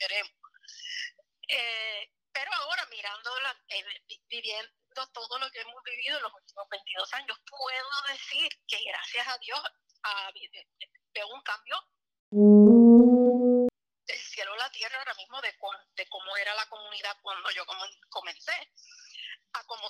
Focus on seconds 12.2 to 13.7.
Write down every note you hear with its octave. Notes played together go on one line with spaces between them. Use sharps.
G#3
A#3
B3
B3